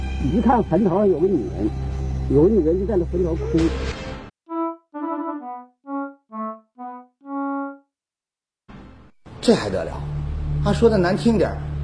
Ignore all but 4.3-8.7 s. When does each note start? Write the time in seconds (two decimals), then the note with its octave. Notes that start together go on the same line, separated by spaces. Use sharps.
4.49 E4
4.94 D4
5.02 E4
5.10 D4
5.19 E4
5.27 D4
5.41 B3
5.86 C#4
6.32 A3
6.77 B3
7.23 C#4